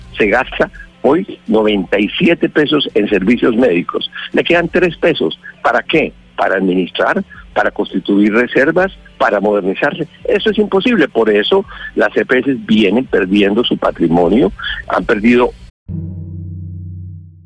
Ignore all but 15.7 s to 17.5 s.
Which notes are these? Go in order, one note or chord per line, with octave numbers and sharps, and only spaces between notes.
F#2 D#3 E3